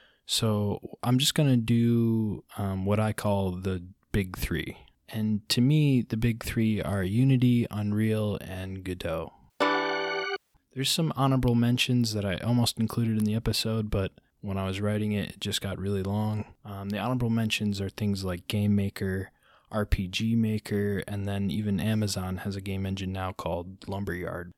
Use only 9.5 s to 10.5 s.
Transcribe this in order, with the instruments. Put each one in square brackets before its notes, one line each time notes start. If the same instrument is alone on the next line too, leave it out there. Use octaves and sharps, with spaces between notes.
[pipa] E3 D4 [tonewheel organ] G4 F#5 F#6